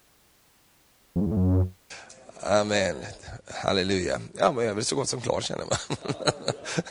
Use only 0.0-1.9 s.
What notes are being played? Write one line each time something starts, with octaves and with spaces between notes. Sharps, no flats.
F2
G#2
E2
A2
F#2